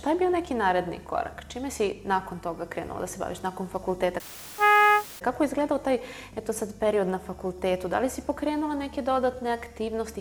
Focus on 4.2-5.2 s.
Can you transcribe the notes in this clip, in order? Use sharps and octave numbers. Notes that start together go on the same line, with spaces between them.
G#4